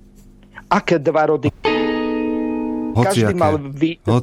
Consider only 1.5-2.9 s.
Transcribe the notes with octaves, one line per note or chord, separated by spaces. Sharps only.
B3 D#4 G#4 A4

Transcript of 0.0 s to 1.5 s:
Aké dva rody?